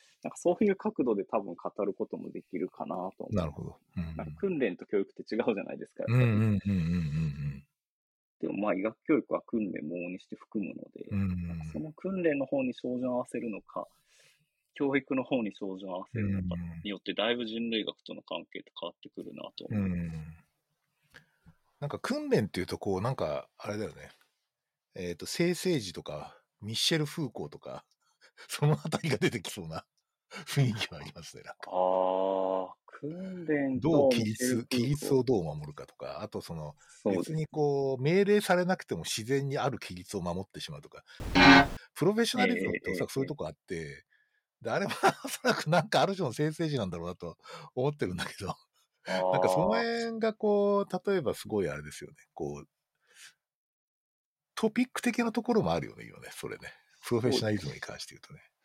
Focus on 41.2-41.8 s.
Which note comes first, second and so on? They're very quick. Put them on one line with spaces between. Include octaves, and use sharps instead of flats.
F2 A#2 C#3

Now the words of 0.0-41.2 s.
なんかそういう角度で多分語ることもできるかなと。なるほど。うんなんか訓練と教育って違うじゃないですか。うんうんうんうんでもまあ医学教育は訓練もにして含むので、うんうんその訓練の方に照準を合わせるのか、教育の方に照準を合わせるのかによって、だいぶ人類学との関係って変わってくるなと思う。うん。なんか訓練っていうと、こう、なんか、あれだよね。えっ、と、生成児とか、ミッシェル・フーコーとか、そのあたりが出てきそうな雰囲気はありますね。なんかああ、訓練とどう規律、規律をどう守るかとか、あとその、別にこう、命令されなくても自然にある規律を守ってしまうとか、